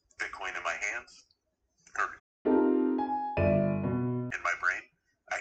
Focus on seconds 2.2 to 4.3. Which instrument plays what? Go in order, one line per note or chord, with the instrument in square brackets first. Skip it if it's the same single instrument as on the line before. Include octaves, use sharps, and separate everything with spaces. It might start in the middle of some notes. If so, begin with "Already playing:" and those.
[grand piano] C4 D#4 F4 G4 A4 A#4
G#5
G1 D5 E5 D#7
B2